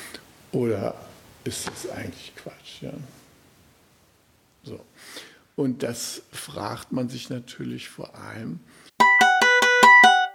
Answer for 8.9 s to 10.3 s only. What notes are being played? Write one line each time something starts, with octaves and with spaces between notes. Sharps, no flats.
B5
F#5
B4
B4
B5
F#5